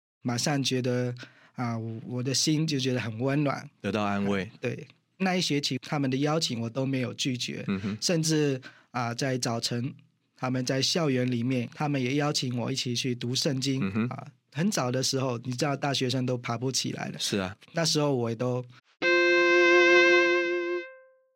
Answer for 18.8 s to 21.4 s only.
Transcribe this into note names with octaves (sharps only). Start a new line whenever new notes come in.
F4 C5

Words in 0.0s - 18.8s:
马上觉得啊，我我的心就觉得很温暖。得到安慰，对，那一学期他们的邀请我都没有拒绝，嗯哼，甚至啊，在早晨他们在校园里面，他们也邀请我一起去读圣经、嗯啊。很早的时候，你知道大学生都爬不起来了，是啊，那时候我也都